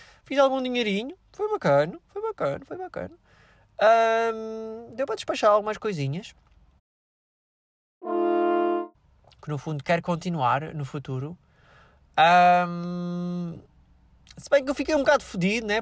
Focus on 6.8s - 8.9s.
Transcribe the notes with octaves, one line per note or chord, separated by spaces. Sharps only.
A3 D#4 F4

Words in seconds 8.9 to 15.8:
que no fundo quero continuar no futuro. Um, se bem que eu fiquei um bocado fodido, né?